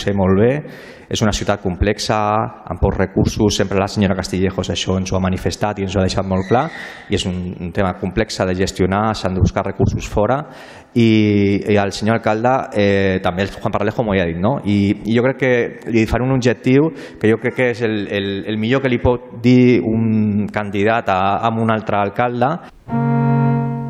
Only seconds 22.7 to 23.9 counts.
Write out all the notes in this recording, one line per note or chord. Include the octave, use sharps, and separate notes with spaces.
C#3 A#3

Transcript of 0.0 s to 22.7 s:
sé molt bé, és una ciutat complexa, amb pocs recursos, sempre la senyora Castillejos això ens ho ha manifestat i ens ho ha deixat molt clar, i és un, un tema complex de gestionar, s'han de buscar recursos fora, i, i el senyor alcalde, eh, també el Juan Paralejo m'ho ha dit, no? I, I jo crec que li faré un objectiu que jo crec que és el, el, el millor que li pot dir un candidat a, a un altre alcalde,